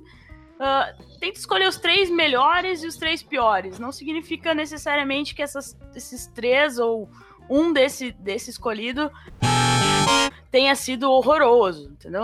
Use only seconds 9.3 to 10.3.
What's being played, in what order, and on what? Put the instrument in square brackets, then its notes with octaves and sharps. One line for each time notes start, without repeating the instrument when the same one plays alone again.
[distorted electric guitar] B2 G#4 [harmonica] A4 G5 G#5
[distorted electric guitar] D3 G3
[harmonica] A#3 A#4 C6 [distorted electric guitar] C#4